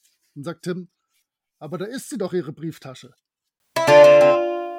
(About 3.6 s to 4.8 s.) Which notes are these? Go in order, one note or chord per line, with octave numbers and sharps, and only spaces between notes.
E4
D3 D4 F4
C4
C4